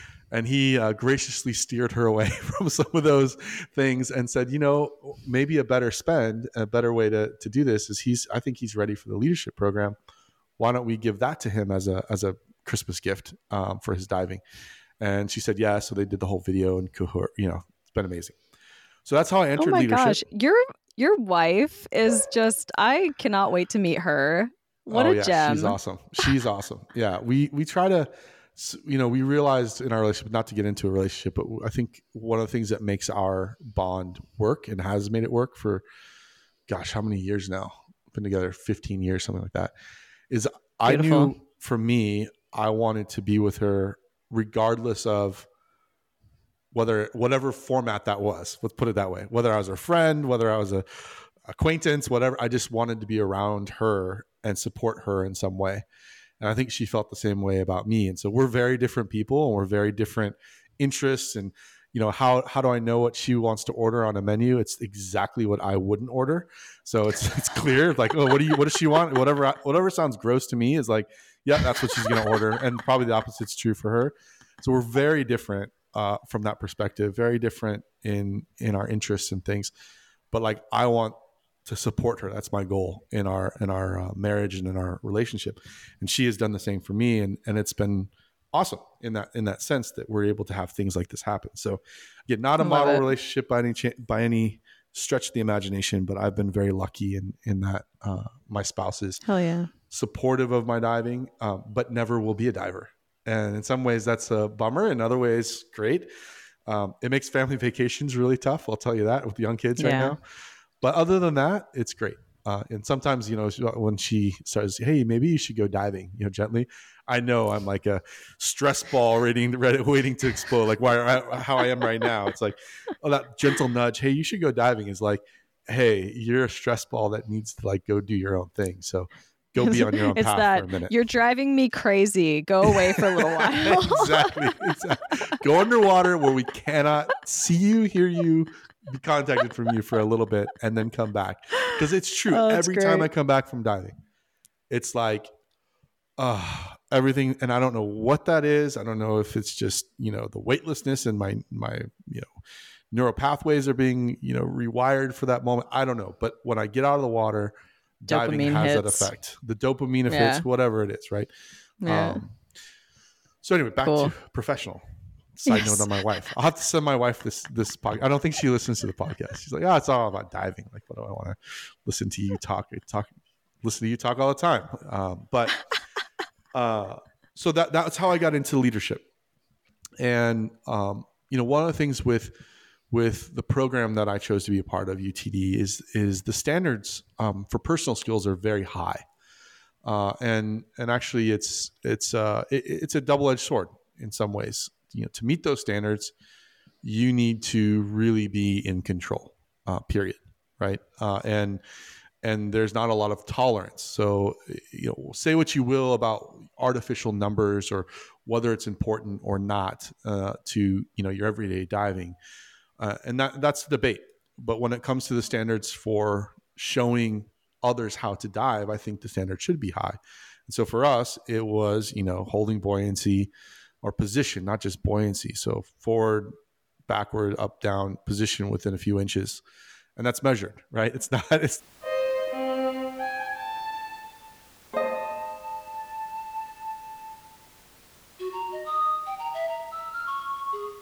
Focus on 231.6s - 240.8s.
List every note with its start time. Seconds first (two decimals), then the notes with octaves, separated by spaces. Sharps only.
231.84 C5 D#5
232.31 C4
232.98 G5 G#5
233.37 A5
234.73 C5 D#5 A5
238.20 F#4
238.33 A#5
238.52 D#5
238.66 D#6
239.06 G5
239.19 A#5
239.34 E5
239.48 A#5
239.71 E6
239.93 F6
240.07 C#6
240.52 G#4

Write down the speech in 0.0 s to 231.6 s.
And he uh, graciously steered her away from some of those things and said, you know, maybe a better spend, a better way to, to do this is he's, I think he's ready for the leadership program. Why don't we give that to him as a, as a Christmas gift um, for his diving. And she said, yeah. So they did the whole video and cohort, you know, it's been amazing. So that's how I entered oh my leadership. gosh. Your, your wife is just, I cannot wait to meet her. What oh, a yeah, gem. She's awesome. She's awesome. Yeah. We, we try to, you know, we realized in our relationship, not to get into a relationship, but I think one of the things that makes our bond work and has made it work for, gosh, how many years now? Been together 15 years, something like that. Is Beautiful. I knew for me, I wanted to be with her regardless of whether whatever format that was. Let's put it that way. Whether I was her friend, whether I was a acquaintance, whatever. I just wanted to be around her and support her in some way. And I think she felt the same way about me. And so we're very different people and we're very different interests and you know how how do I know what she wants to order on a menu? It's exactly what I wouldn't order. So it's it's clear like oh what do you what does she want? Whatever whatever sounds gross to me is like yeah that's what she's going to order, and probably the opposite's true for her. So we're very different uh, from that perspective, very different in in our interests and things. But like I want to support her. That's my goal in our in our uh, marriage and in our relationship, and she has done the same for me, and and it's been awesome in that in that sense that we're able to have things like this happen. So again, not a model it. relationship by any cha- by any stretch of the imagination, but I've been very lucky in in that uh, my spouse is hell yeah supportive of my diving, um, but never will be a diver. And in some ways, that's a bummer. In other ways, great. Um, it makes family vacations really tough. I'll tell you that with young kids right now. But other than that, it's great. Uh, and sometimes, you know, when she says, "Hey, maybe you should go diving," you know, gently, I know I'm like a stress ball waiting, waiting to explode. Like why, how I am right now. It's like, oh, that gentle nudge. Hey, you should go diving. Is like, hey, you're a stress ball that needs to like go do your own thing. So go be on your own it's path that for a minute. you're driving me crazy. Go away for a little while. exactly, exactly. Go underwater where we cannot see you, hear you, be contacted from you for a little bit, and then come back. Because it's true. Oh, Every time I come back from diving, it's like, uh, everything. And I don't know what that is. I don't know if it's just you know the weightlessness and my my you know neural pathways are being you know rewired for that moment. I don't know. But when I get out of the water, diving has hits. that effect. The dopamine Yeah. effects, whatever it is, right? Yeah. Um, so anyway, back Cool. to professional. Side Yes. note on my wife. I'll have to send my wife this this podcast. I don't think she listens to the podcast. She's like, oh, it's all about diving. Like, what do I want to listen to you talk? Talk, listen to you talk all the time. Um, but uh, so that that's how I got into leadership. And um, you know, one of the things with with the program that I chose to be a part of, UTD, is is the standards um, for personal skills are very high, uh, and and actually it's it's uh, it, it's a double edged sword in some ways. You know, to meet those standards, you need to really be in control. Uh, period. Right. Uh, and and there's not a lot of tolerance. So, you know, say what you will about artificial numbers or whether it's important or not uh, to you know your everyday diving, uh, and that that's the debate. But when it comes to the standards for showing others how to dive, I think the standard should be high. And so for us, it was you know holding buoyancy or position, not just buoyancy. So forward, backward, up, down, position within a few inches. And that's measured right? It's not it's